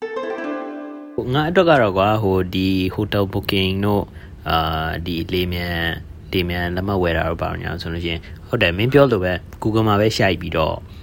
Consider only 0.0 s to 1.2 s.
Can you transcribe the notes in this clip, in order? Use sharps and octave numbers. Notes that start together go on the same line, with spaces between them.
A4
C5
E4
G4
E4
D4